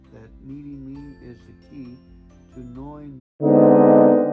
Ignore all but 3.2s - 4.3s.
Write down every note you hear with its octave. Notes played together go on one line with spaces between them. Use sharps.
D3 G#3 B3 C4 D#4